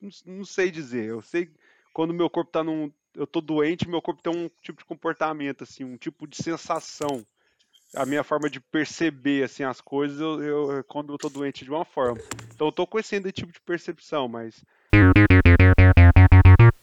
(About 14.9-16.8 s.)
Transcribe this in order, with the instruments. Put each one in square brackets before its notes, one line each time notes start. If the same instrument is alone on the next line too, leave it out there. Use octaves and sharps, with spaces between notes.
[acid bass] G#2
F#2
G#2
F#2
F2
F#2
F#2
F2
F#2
F#2
F#2
A#2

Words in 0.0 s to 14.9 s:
Não sei dizer. Eu sei quando meu corpo tá num. Eu tô doente, meu corpo tem um tipo de comportamento, assim, um tipo de sensação. A minha forma de perceber assim, as coisas, eu, eu- quando eu tô doente de uma forma. Então eu tô esse tipo de percepção, mas